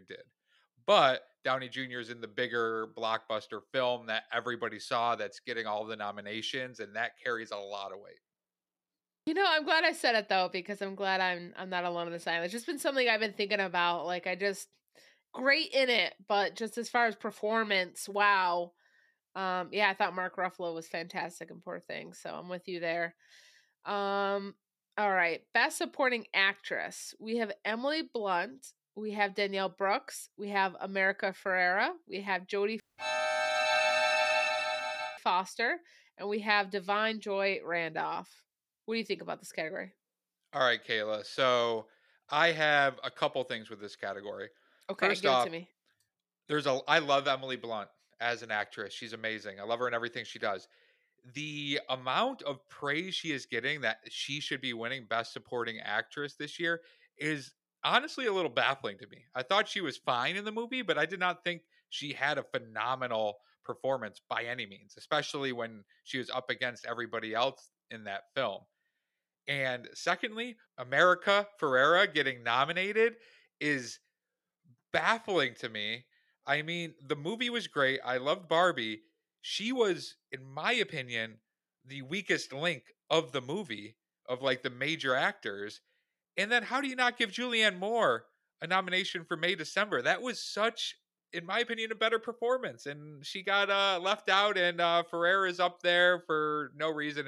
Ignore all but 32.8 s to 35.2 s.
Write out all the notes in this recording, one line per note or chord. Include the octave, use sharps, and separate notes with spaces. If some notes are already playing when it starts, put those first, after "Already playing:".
D#5 F#5 G5 A5 E6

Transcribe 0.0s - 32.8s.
did. But Downey Jr. is in the bigger blockbuster film that everybody saw that's getting all the nominations, and that carries a lot of weight. You know, I'm glad I said it though, because I'm glad I'm I'm not alone in this island. It's just been something I've been thinking about. Like I just great in it, but just as far as performance, wow. Um, yeah, I thought Mark Ruffalo was fantastic in Poor Thing, so I'm with you there. Um, all right, best supporting actress. We have Emily Blunt, we have Danielle Brooks, we have America Ferrera, we have Jodie